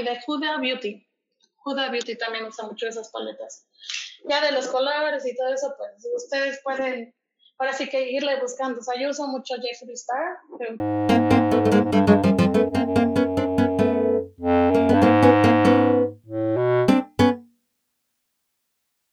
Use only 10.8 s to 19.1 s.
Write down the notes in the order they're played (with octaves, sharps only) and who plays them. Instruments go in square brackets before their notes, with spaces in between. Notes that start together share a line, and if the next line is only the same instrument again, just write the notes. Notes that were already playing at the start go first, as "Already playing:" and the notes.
Already playing: [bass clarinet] G#2
[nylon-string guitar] A#3 C4
A#3 C4
A3 B3
A3
G#3 A#3
[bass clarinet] G#2
[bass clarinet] G2 [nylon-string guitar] G3 A3
[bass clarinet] G2 [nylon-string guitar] F#3 G#3
[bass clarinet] F#2 [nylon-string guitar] F3 G3
[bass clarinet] F2 [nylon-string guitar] F3 G3
[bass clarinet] F#2 [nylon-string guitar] A3 B3
[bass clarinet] F#2 [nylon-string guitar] A#3 C4
[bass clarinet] F#2
[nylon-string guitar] A#3 C4
[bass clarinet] F#2
[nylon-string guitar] B3 C#4
C4 D4
B3 C#4
A3 B3
[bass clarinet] F2
[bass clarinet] F#2 [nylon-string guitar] A#3
[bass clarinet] G2 [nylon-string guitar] B3
[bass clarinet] G#2 [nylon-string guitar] A#3 C4
[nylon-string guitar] B3 C#4
A#3 C4
B3 C#4
[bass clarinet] A2
B2
[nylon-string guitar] C4 D4
B3 C#4